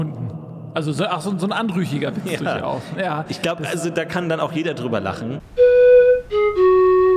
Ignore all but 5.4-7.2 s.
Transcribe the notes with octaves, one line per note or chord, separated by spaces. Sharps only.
B4
G#4
F#4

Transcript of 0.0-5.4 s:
Unten. Also so, ach, so, so ein anrüchiger Witz ja. durchaus. Ja, ich glaube, also da kann dann auch jeder drüber lachen.